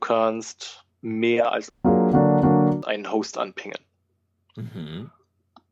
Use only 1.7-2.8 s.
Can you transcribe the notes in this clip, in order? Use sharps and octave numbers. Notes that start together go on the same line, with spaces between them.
F#3 A#3 D4 F4 G#4
D3 F#3 A#3 D4 F#4
D3 F#3 A#3 D4 F#4